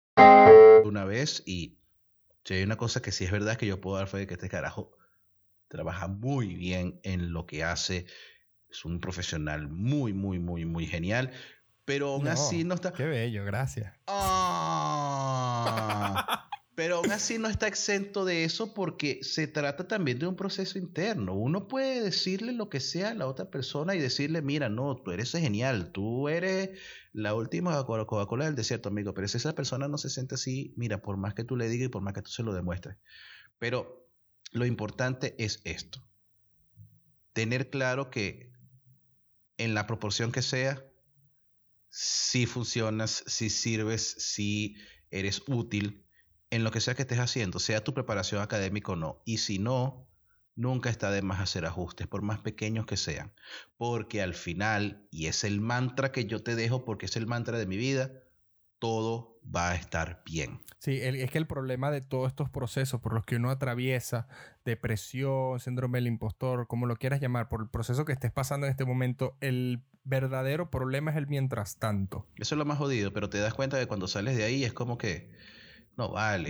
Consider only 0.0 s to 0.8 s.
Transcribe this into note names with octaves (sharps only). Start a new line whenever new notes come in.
G#3 C4 D#4
A2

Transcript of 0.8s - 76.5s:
una vez y si hay una cosa que sí es verdad que yo puedo dar fe de que este carajo trabaja muy bien en lo que hace es un profesional muy, muy, muy, muy genial. Pero aún así no está. Qué bello, gracias. Ah. Pero aún así no está exento de eso porque se trata también de un proceso interno. Uno puede decirle lo que sea a la otra persona y decirle, mira, no, tú eres genial, tú eres la última Coca-Cola del desierto, amigo. Pero si esa persona no se siente así, mira, por más que tú le digas y por más que tú se lo demuestres. Pero lo importante es esto. Tener claro que en la proporción que sea, si funcionas, si sirves, si eres útil en lo que sea que estés haciendo, sea tu preparación académica o no. Y si no, nunca está de más hacer ajustes, por más pequeños que sean. Porque al final, y es el mantra que yo te dejo porque es el mantra de mi vida, todo va a estar bien. Sí, es que el problema de todos estos procesos por los que uno atraviesa, depresión, síndrome del impostor, como lo quieras llamar, por el proceso que estés pasando en este momento, el verdadero problema es el mientras tanto. Eso es lo más jodido, pero te das cuenta de que cuando sales de ahí es como que... No vale.